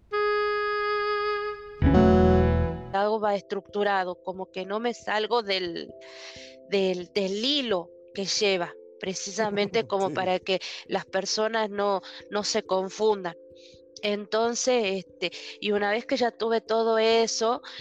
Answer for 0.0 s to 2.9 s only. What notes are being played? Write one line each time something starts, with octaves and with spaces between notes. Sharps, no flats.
G#4
F1 D2 E3 C#4
E1 F#3 A3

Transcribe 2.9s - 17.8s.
hago va estructurado, como que no me salgo del, del, hilo que lleva, precisamente como para que las personas no, no se confundan. Entonces, este, y una vez que ya tuve todo eso,